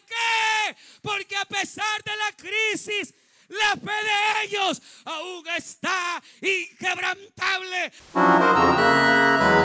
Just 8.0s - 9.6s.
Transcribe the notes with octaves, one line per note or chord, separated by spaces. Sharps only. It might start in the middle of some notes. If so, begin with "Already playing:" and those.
F3 F#3 C#4 D4 E4 F#4
F#4 A#4 C5 D#5
F2 C#3 F3 A#5 E6
C#3 A#3 E5 A#5 F#6
E2 F#3 G#3 B4 B5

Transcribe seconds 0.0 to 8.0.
qué? Porque a pesar de la crisis, la fe de ellos aún está inquebrantable.